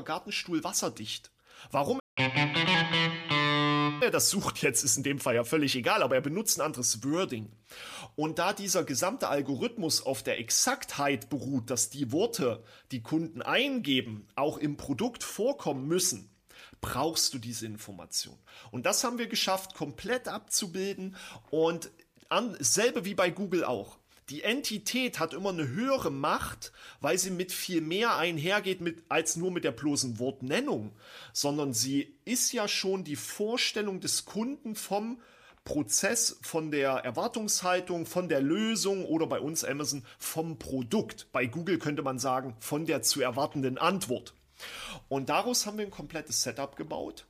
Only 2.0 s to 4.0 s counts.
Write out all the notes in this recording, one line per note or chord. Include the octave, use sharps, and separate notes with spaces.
C3
D3
E3
F#3
E3
E3
D3